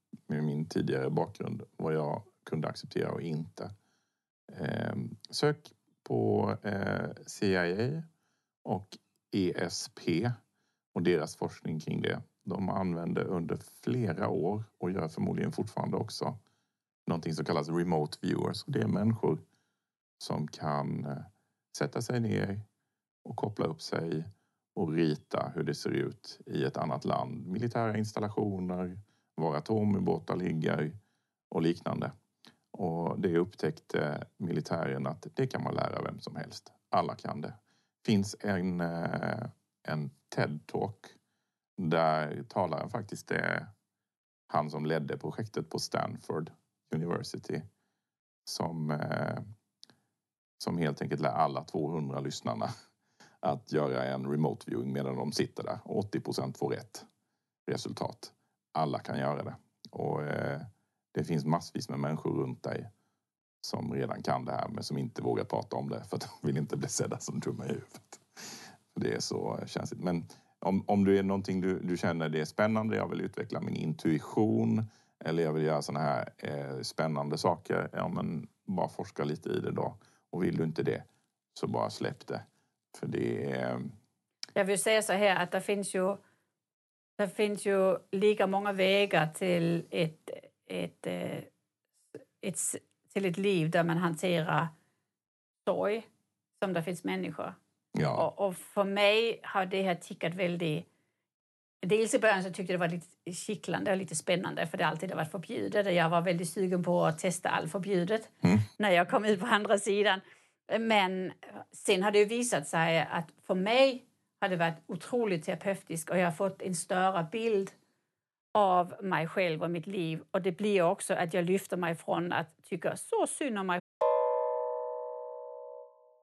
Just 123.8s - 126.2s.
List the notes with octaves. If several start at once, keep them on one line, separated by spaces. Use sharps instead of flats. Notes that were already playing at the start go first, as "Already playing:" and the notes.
B4 C#5 D#5 A5 B5 C6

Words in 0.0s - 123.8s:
med min tidigare bakgrund vad jag kunde acceptera och inte. Eh, sök på eh, CIA och ESP och deras forskning kring det. De använde under flera år och gör förmodligen fortfarande också någonting som kallas remote viewers. Det är människor som kan eh, sätta sig ner och koppla upp sig och rita hur det ser ut i ett annat land. Militära installationer, var atomubåtar ligger och liknande. Och det upptäckte militären att det kan man lära vem som helst. Alla kan det. finns en, eh, en TED-talk där talaren faktiskt är han som ledde projektet på Stanford University som, eh, som helt enkelt lär alla 200 lyssnarna att göra en remote viewing medan de sitter där. 80 procent får rätt resultat. Alla kan göra det. Och eh, det finns massvis med människor runt dig som redan kan det här men som inte vågar prata om det för att de vill inte bli sedda som dumma i huvudet. Det är så känsligt. Men om, om du är någonting du, du känner det är spännande, jag vill utveckla min intuition eller jag vill göra sådana här eh, spännande saker, ja men bara forska lite i det då. Och vill du inte det, så bara släpp det. För det är... Eh, jag vill säga så här att det finns ju, det finns ju lika många vägar till ett, ett, eh, ett, till ett liv där man hanterar sorg som det finns människor. Ja. Och, och, för mig har det här tickat väldigt... Dels i början så tyckte jag det var lite kittlande och lite spännande för det alltid har varit förbjudet. Jag var väldigt sugen på att testa allt förbjudet mm. när jag kom ut på andra sidan. Men sen har det ju visat sig att för mig har det varit otroligt terapeutiskt och jag har fått en större bild av mig själv och mitt liv. Och det blir också att jag lyfter mig från att tycka så synd om mig